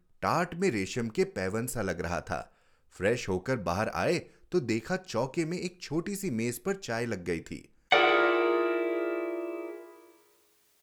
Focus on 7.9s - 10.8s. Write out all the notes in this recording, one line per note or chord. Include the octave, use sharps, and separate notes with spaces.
E4 F4 G#4 A#4 D5 F#5